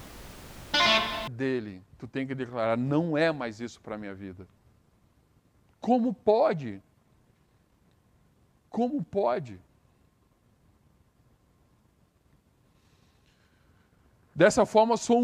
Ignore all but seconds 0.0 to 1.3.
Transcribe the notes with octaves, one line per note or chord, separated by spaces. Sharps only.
D4
F4
A3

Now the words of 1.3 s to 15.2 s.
dele. Tu tem que declarar: não é mais isso para a minha vida. Como pode? Como pode? Dessa forma, são